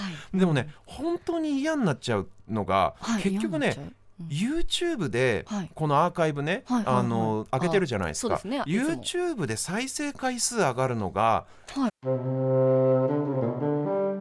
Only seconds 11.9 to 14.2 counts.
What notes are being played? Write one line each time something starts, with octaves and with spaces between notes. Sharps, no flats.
C3
B2
C3
D3
C#3
C3
A#2
B2
D3
G3